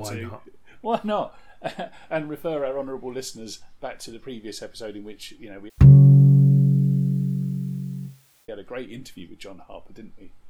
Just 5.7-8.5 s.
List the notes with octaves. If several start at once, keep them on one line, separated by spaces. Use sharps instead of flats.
C#3 F#3